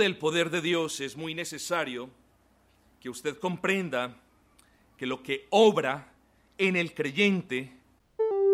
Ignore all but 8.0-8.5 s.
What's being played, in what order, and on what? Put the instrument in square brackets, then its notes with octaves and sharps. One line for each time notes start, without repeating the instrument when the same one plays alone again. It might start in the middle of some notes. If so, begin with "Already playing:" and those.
[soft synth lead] A4
G4